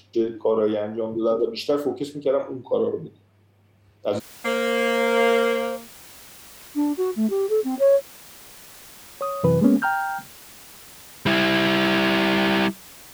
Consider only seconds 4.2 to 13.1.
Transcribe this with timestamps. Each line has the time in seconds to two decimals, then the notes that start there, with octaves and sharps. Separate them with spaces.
4.45 A#3 C5
6.75 D4
6.97 F#4
7.16 A3
7.30 G4
7.49 A4
7.64 C4
7.79 C#5
9.21 C#5 D#6
9.43 F#2 C3 E3 B4
9.61 G#3 A#3 B3 C#4
9.82 G5 A#5 F6 G6
11.26 G3 E4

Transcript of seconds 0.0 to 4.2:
چه کارهایی انجام دادن؟ و بیشتر focus می‌کردم اون کارا رو بکنم. از